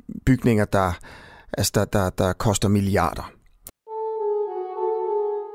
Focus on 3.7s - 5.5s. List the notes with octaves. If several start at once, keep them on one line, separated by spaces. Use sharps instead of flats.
A4
G#4
F#4
A4
G#4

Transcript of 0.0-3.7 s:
bygninger, der, altså der, der, der koster milliarder.